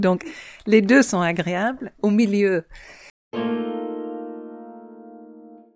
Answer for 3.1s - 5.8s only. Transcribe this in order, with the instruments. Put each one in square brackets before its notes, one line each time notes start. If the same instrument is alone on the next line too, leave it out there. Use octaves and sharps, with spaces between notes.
[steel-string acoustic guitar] A3 A#3 C4 D#4 F4 A4